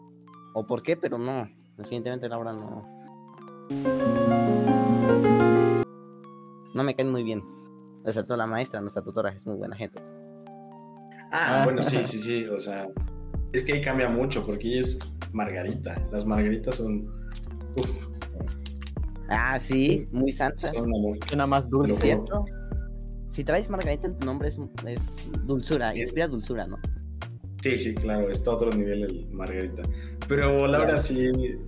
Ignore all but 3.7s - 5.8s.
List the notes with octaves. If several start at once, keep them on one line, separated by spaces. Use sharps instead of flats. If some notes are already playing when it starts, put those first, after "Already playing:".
Already playing: C#3
C4 C5
C#5
A#2
C#5
A#2 F5
G#3
C4 G5
A#2
C5
C#4 A#4
G#4
A#2
F4
A#2 G4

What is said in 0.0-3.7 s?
O por qué, pero no. Definitivamente Laura no.